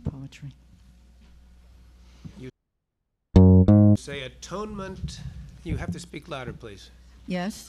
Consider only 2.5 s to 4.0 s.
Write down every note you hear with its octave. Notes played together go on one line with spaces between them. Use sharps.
F#2
G#2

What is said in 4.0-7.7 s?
say atonement. You have to speak louder, please. Yes,